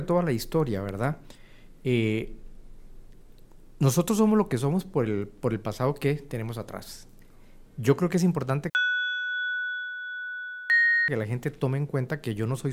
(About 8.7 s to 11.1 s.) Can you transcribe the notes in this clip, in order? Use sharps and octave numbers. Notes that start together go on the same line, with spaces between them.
F#6
A#6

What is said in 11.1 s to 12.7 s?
que la gente tome en cuenta que yo no soy